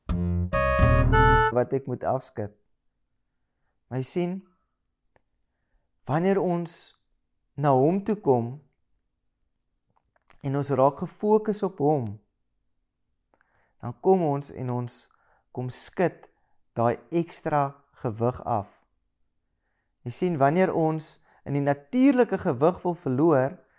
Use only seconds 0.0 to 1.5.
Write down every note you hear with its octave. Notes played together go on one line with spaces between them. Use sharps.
F2
C2 C#5 D#5
D#1 C3
A4 F#6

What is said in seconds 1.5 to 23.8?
wat ek moet afskud. My sien wanneer ons na hom toe kom en ons raak gefokus op hom dan kom ons en ons kom skud daai ekstra gewig af. Jy sien wanneer ons in die natuurlike gewig wil verloor,